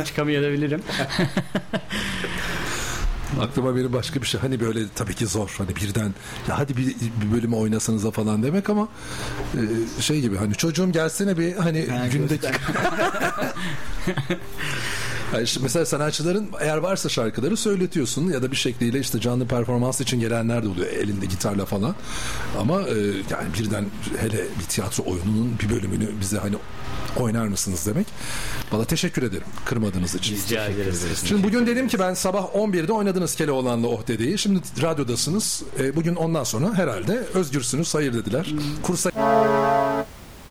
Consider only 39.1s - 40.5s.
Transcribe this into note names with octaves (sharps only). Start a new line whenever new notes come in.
C#3 A3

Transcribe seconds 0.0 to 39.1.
çıkamayabilirim. Aklıma benim başka bir şey hani böyle tabii ki zor hani birden ya hadi bir, bir bölümü oynasanıza falan demek ama e, şey gibi hani çocuğum gelsene bir hani gündeki Yani işte mesela sanatçıların eğer varsa şarkıları söyletiyorsun ya da bir şekliyle işte canlı performans için gelenler de oluyor elinde gitarla falan. Ama e, yani birden hele bir tiyatro oyununun bir bölümünü bize hani oynar mısınız demek. Valla teşekkür ederim kırmadığınız için. Rica ederiz. Şimdi bugün dedim ki ben sabah 11'de oynadınız Keloğlan'la Oh dedeyi. Şimdi radyodasınız. E, bugün ondan sonra herhalde özgürsünüz. Hayır dediler. Kursa